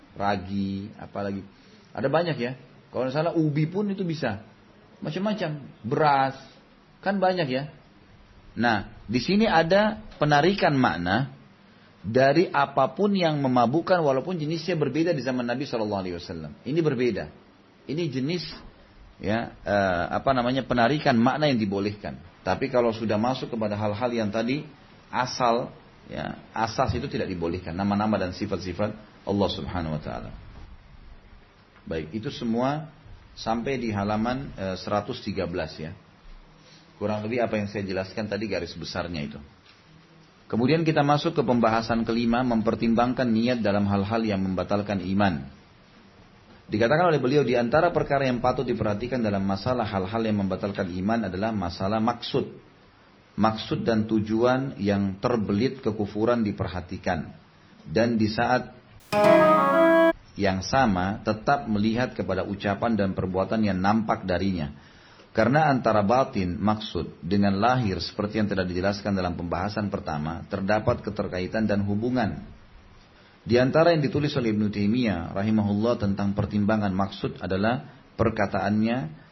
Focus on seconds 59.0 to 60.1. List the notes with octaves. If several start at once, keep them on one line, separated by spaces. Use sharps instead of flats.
G#3
F#3 E4
D#4
C#4
E4